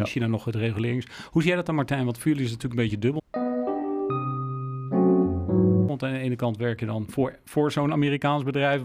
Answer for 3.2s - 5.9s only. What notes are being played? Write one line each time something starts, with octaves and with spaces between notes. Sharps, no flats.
B3 D#5
D4 G4
C3 D#6
F#3 A3 C4 C#4 F#4
F2
G#2 E3 F#3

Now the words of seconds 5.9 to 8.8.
Want aan de ene kant werk je dan voor, voor zo'n Amerikaans bedrijf.